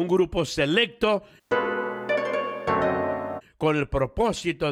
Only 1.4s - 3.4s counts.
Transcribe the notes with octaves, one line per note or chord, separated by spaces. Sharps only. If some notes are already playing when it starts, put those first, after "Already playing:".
B2 G#3 C#4 F4 A4 B4
D5
C#5
C5
C#5
F#2 D3 F#3 A3 C4 C#5
D#5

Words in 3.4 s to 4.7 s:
con el propósito